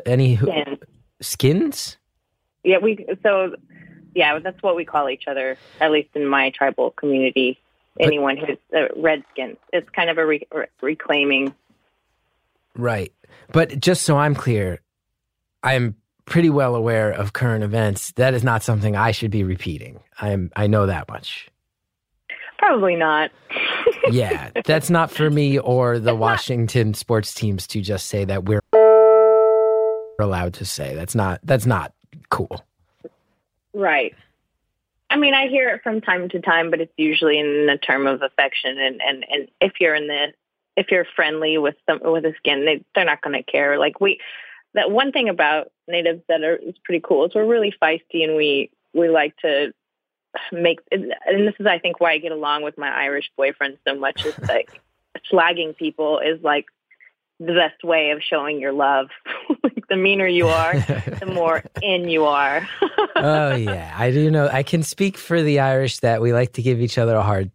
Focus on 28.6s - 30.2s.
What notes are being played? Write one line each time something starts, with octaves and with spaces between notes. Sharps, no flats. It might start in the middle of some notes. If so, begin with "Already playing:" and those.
A4 E5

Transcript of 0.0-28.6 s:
Any who- Skin. skins? Yeah, we so yeah, that's what we call each other. At least in my tribal community, anyone who's uh, redskins. It's kind of a re- re- reclaiming. Right. But just so I'm clear, I'm pretty well aware of current events. That is not something I should be repeating. I'm I know that much. Probably not. Yeah, that's not for me or the Washington sports teams to just say that we're